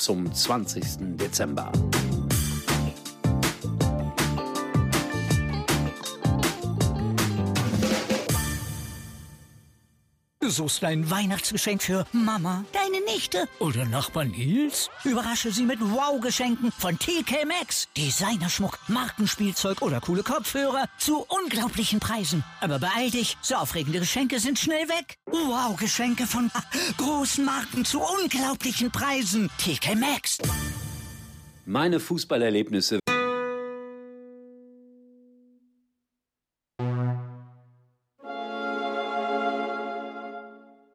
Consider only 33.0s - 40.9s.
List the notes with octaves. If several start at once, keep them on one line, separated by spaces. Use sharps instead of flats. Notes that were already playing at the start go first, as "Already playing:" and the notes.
B3 B4
B2
A3 C#4 F4 G#4 F5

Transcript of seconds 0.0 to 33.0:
zum 20. Dezember. Suchst ein Weihnachtsgeschenk für Mama, deine Nichte oder Nachbar Nils? Überrasche sie mit Wow-Geschenken von TK Maxx. Designerschmuck, Markenspielzeug oder coole Kopfhörer zu unglaublichen Preisen. Aber beeil dich, so aufregende Geschenke sind schnell weg. Wow-Geschenke von großen Marken zu unglaublichen Preisen. TK Maxx. Meine Fußballerlebnisse